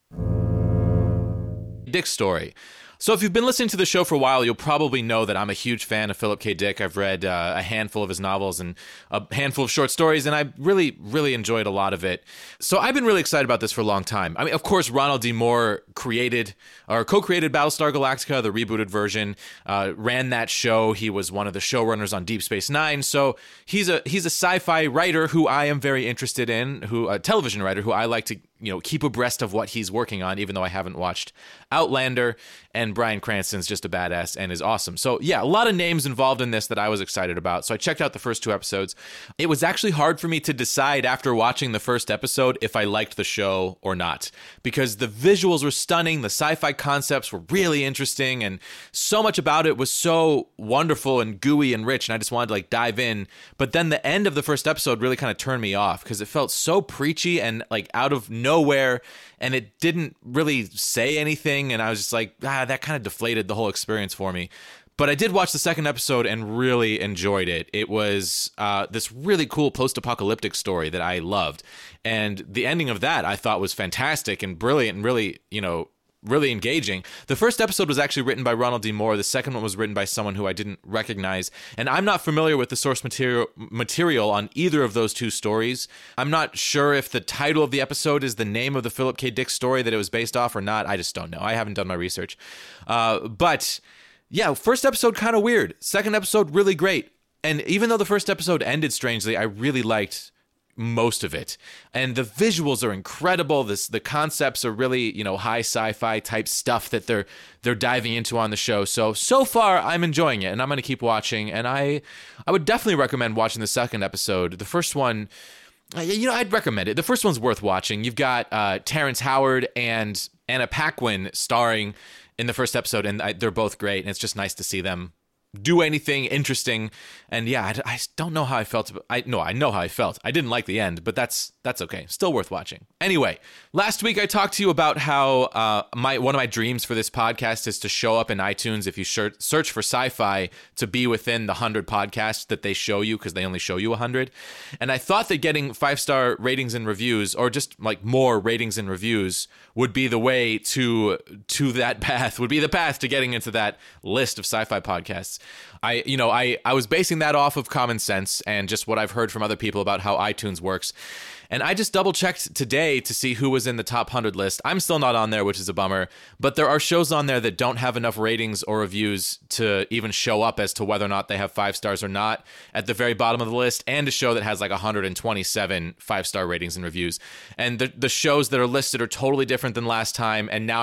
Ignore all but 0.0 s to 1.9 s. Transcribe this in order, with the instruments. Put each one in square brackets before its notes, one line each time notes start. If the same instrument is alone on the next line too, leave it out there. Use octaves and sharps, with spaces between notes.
[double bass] A1 F2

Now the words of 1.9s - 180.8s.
Dick story. So, if you've been listening to the show for a while, you'll probably know that I'm a huge fan of Philip K. Dick. I've read uh, a handful of his novels and a handful of short stories, and I really, really enjoyed a lot of it. So, I've been really excited about this for a long time. I mean, of course, Ronald D. Moore created or co created Battlestar Galactica, the rebooted version, uh, ran that show. He was one of the showrunners on Deep Space Nine. So, he's a, he's a sci fi writer who I am very interested in, who a television writer who I like to you know keep abreast of what he's working on even though i haven't watched outlander and bryan cranston's just a badass and is awesome. So yeah a lot of names involved in this that i was excited about. So i checked out the first two episodes. It was actually hard for me to decide after watching the first episode if i liked the show or not because the visuals were stunning the sci-fi concepts were really interesting and so much about it was so wonderful and gooey and rich and i just wanted to like dive in. But then the end of the first episode really kind of turned me off because it felt so preachy and like out of nowhere and it didn't really say anything and i was just like ah that kind of deflated the whole experience for me but I did watch the second episode and really enjoyed it. It was uh, this really cool post apocalyptic story that I loved. And the ending of that I thought was fantastic and brilliant and really, you know, really engaging. The first episode was actually written by Ronald D. Moore. The second one was written by someone who I didn't recognize. And I'm not familiar with the source material material on either of those two stories. I'm not sure if the title of the episode is the name of the Philip K. Dick story that it was based off or not. I just don't know. I haven't done my research. Uh, but yeah, first episode kind of weird. Second episode really great. And even though the first episode ended strangely, I really liked most of it. And the visuals are incredible. This the concepts are really you know high sci-fi type stuff that they're they're diving into on the show. So so far i'm enjoying it and i'm going to keep watching and i i would definitely recommend watching the second episode. The first one uh, you know i'd recommend it. The first one's worth watching. You've got uh, terrence howard and anna paquin starring in the first episode and I, they're both great and it's just nice to see them do anything interesting. And yeah, I, I, don't know how I felt. I no, I know how I felt. I didn't like the end, but that's that's okay. Still worth watching. Anyway, last week I talked to you about how uh, my one of my dreams for this podcast is to show up in iTunes if you search, for sci-fi to be within the hundred podcasts that they show you because they only show you hundred. And I thought that getting five star ratings and reviews, or just like more ratings and reviews, would be the way to to that path. Would be the path to getting into that list of sci-fi podcasts. I, you know, I, I was basing that off of common sense and just what I've heard from other people about how iTunes works. And I just double checked today to see who was in the top 100 list. I'm still not on there, which is a bummer, but there are shows on there that don't have enough ratings or reviews to even show up as to whether or not they have five stars or not at the very bottom of the list, and a show that has like 127 five star ratings and reviews. And the, the shows that are listed are totally different than last time, and now